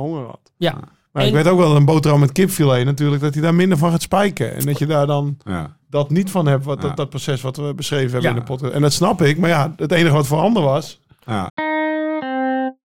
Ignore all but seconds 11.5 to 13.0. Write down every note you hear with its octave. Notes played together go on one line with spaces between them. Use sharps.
D#4
C4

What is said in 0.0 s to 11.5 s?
honger had. ja, Maar En- ik weet ook wel dat een boterham met kipfilet natuurlijk, dat hij daar minder van gaat spijken. En dat je daar dan Ja. dat niet van hebt, wat, Ja. dat, dat proces wat we beschreven hebben Ja. in de podcast. En dat snap ik, maar ja, het enige wat veranderd was. Ja.